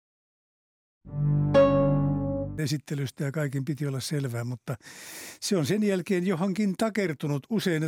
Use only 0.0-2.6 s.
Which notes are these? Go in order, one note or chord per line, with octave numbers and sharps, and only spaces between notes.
G1 D3
C#4 C#5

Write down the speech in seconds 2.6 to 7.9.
esittelystä ja kaikin piti olla selvää, mutta se on sen jälkeen johonkin takertunut. Usein ne